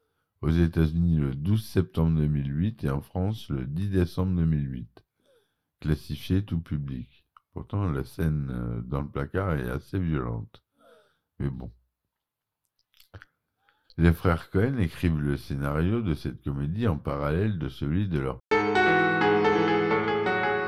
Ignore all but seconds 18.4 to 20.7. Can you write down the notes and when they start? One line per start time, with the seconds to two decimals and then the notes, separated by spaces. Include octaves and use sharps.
18.51 G#2 A4
18.75 F#4
18.86 E3
19.21 G#2 G#4
19.44 A4
19.55 E3
19.68 G#4
19.91 A2 A4
20.08 G#4
20.26 F#3 F#4
20.43 G#4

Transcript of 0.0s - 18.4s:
aux États-Unis le 12 septembre 2008 et en France le 10 décembre 2008. Classifié tout public. Pourtant, la scène euh, dans le placard est assez violente. Mais bon. Les frères Cohen écrivent le scénario de cette comédie en parallèle de celui de leur